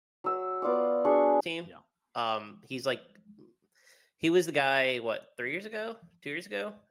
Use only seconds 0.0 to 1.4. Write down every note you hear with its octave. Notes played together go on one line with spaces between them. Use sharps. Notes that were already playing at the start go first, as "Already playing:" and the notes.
F#3 E6
B3 F4 D5 D6
D4 F#4 G#4 C#6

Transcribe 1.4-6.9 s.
team. Yeah. Um, he's like, he was the guy, what, three years ago, two years ago?